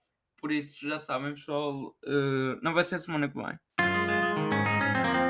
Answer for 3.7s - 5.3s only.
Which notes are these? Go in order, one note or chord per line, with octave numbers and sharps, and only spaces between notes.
F#2 F4
G#3
G#3
G#3
D#3
G#2 C#4
G#2 D#4
G#2 C#4
F2 C4
A#3
F3
C4